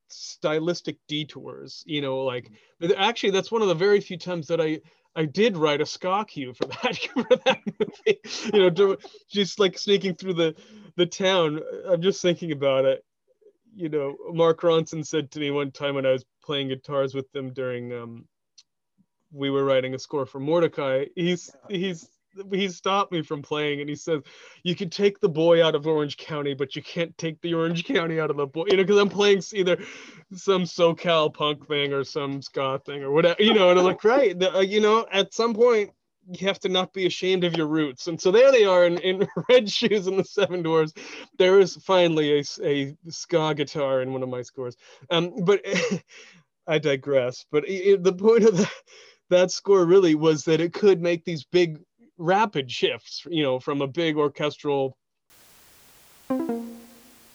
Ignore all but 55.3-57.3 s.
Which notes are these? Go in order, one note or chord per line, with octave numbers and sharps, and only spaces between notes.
C4
E4
A#3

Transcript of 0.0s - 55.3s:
stylistic detours you know like actually that's one of the very few times that i I did write a ska cue for that for that movie. You know, just like sneaking through the the town. I'm just thinking about it. You know, Mark Ronson said to me one time when I was playing guitars with them during um, we were writing a score for Mortdecai. He's he's he stopped me from playing and he says you can take the boy out of orange county but you can't take the orange county out of the boy you know because i'm playing either some socal punk thing or some ska thing or whatever you know and i'm like right the, uh, you know at some point you have to not be ashamed of your roots and so there they are in, in red shoes and the seven dwarfs there is finally a, a ska guitar in one of my scores. Um, but i digress but it, the point of the, that score really was that it could make these big rapid shifts, you know, from a big orchestral